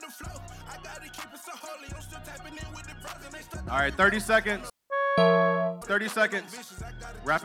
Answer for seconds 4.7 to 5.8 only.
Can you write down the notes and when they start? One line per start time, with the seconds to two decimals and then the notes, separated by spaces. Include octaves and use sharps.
4.92 C#5
5.18 F3 A#4 E5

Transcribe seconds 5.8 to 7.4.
30 seconds. Wrap